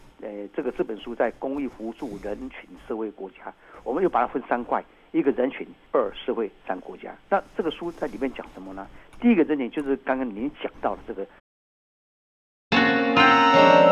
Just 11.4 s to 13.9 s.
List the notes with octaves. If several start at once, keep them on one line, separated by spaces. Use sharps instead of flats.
A#3 C4 C#4 F#4 C#5 A5
F4 F#5 G5 A#5 E6
F3 G#3 D4 C#5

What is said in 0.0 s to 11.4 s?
呃，这个这本书在公益扶助人群、社会、国家，我们又把它分三块。一个人群，二社会，三国家。那这个书在里面讲什么呢？第一个人群就是刚刚您讲到的这个